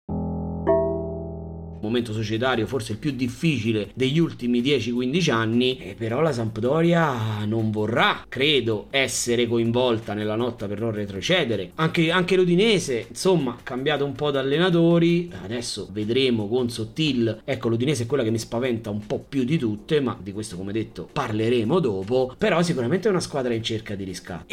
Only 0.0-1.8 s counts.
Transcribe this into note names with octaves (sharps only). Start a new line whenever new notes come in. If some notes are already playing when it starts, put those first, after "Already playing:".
E1
E4 G4 E5